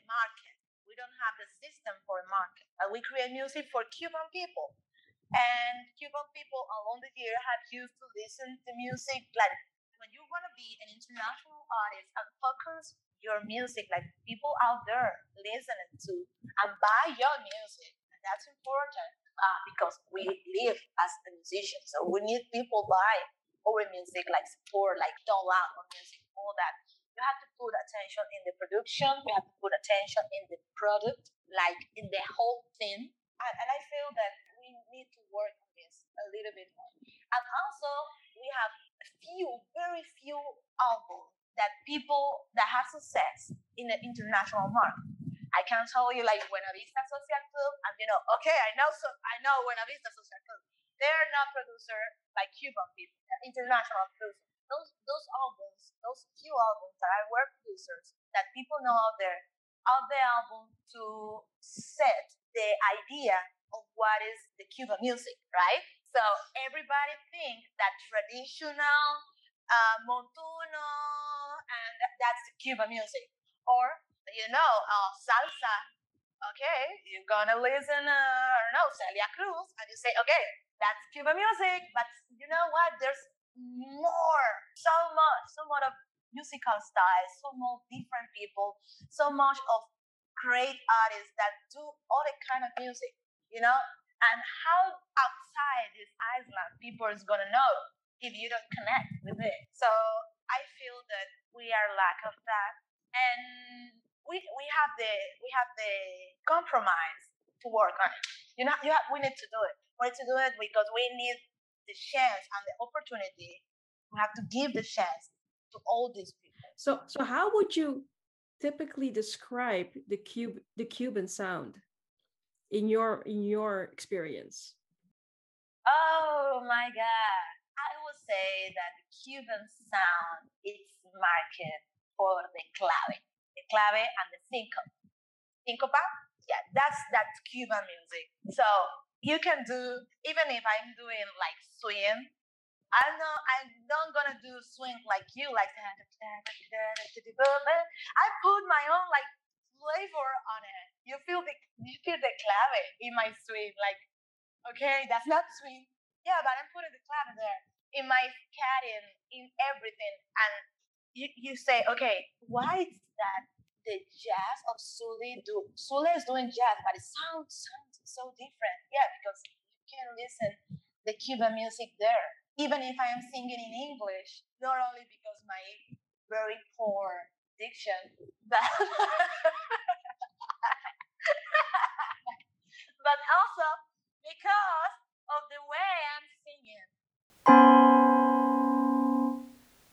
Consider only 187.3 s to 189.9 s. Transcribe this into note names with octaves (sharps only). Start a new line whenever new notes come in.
B3 C#4 C5 G#5 B5 C6